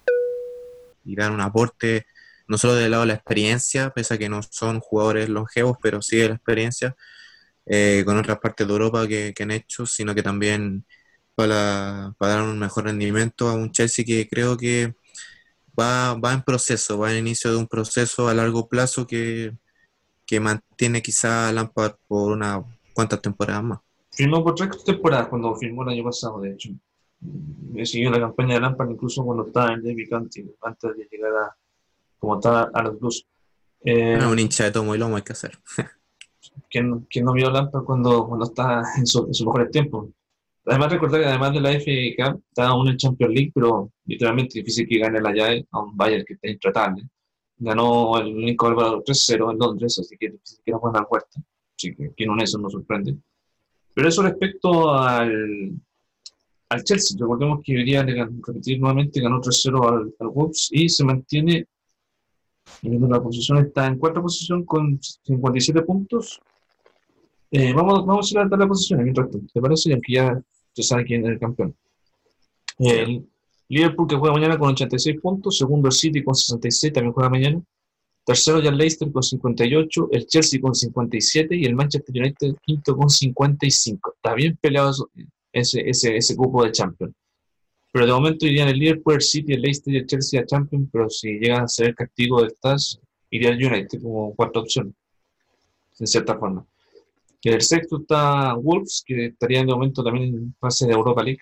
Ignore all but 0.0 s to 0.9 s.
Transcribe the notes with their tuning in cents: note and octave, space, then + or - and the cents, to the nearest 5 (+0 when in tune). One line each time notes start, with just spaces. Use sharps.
B4 -15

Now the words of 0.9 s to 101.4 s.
y dar un aporte, no solo del lado de la experiencia, pese a que no son jugadores longevos, pero sí de la experiencia, eh, con otras partes de Europa que, que han hecho, sino que también para, para dar un mejor rendimiento a un Chelsea que creo que va, va en proceso, va en inicio de un proceso a largo plazo que, que mantiene quizá a Lampard por unas cuantas temporadas más. Firmó por tres temporadas cuando firmó el año pasado, de hecho. Me siguió la campaña de Lampard incluso cuando estaba en Derby County, antes de llegar a, como estaba a los Blues. Eh, un hincha de tomo y lomo hay que hacer. ¿quién, quién no vio a Lampard cuando, cuando estaba en, su- en sus mejores tiempos? Además, recordar que además de la FA Cup, estaba aún en Champions League, pero literalmente difícil que gane la llave a un Bayern que está intratable. Ganó el único Álvaro 3-0 en Londres, así que difícil que no puedan dar vuelta. Así que que en eso nos sorprende. Pero eso respecto al, al Chelsea. Recordemos que hoy día, repetir nuevamente, ganó 3-0 al, al Wolves y se mantiene en la posición, está en cuarta posición con 57 puntos. Eh, vamos, vamos a ir a la posiciones mientras tanto, ¿te parece? Aunque ya se sabe quién es el campeón. El Liverpool que juega mañana con 86 puntos, segundo el City con 66, también juega mañana. Tercero ya el Leicester con 58, el Chelsea con 57 y el Manchester United quinto con 55. Está bien peleado ese, ese, ese cupo de Champions. Pero de momento irían el Liverpool, el City, el Leicester y el Chelsea a Champions, pero si llegan a ser el castigo del TAS, iría el United como cuarta opción, en cierta forma. Que el sexto está Wolves, que estaría de momento también en fase de Europa League,